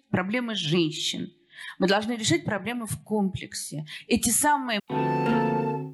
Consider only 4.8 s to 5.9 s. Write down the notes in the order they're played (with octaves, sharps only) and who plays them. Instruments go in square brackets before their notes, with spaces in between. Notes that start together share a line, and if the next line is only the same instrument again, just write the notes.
[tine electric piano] D3 C4 F#4 [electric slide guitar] F3 A3 B3 [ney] A5
[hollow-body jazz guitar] A#3 A4